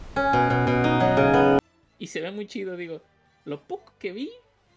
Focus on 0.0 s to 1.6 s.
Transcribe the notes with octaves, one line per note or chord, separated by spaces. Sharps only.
C#4
B2
B2
B2
D#4
F#3
C#3
B3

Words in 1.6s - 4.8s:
Y se ve muy chido, digo. Lo poco que vi,